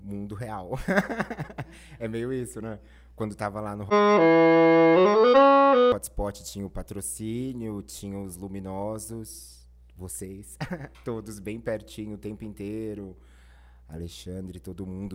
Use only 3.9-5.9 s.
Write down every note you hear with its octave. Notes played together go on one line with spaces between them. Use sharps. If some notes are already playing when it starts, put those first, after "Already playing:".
Already playing: G#3
E3
F#3
G#3
A3
B3
C#4
B3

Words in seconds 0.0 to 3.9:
mundo real. é meio isso, né? Quando tava lá no